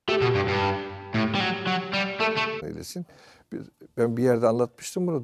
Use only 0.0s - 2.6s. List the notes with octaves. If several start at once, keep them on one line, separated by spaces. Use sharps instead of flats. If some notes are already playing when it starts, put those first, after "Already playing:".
A3 G4
B2
G2
G2
A2
G3
F#3
F#3
G3
A3 A4
A3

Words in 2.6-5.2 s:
eylesin. Bir, ben bir yerde anlatmıştım bunu